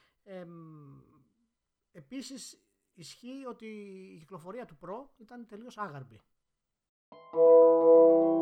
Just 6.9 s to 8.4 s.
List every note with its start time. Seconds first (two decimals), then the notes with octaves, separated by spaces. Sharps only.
7.12 C6
7.33 E3
7.46 B4
7.61 G#4
7.81 E3
7.95 G3
8.09 C#5
8.22 C5